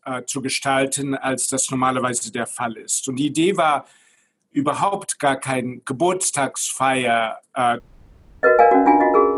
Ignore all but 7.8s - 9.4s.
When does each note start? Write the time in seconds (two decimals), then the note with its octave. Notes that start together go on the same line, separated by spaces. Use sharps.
8.43 F#4 A#4 B4 D#5
8.59 A#4 D5 F5 G#5
8.71 C#4 F#4
8.86 D4 F4 F#4 G#5
9.00 F4 F#4 D#5
9.14 F#4 G#4 A#4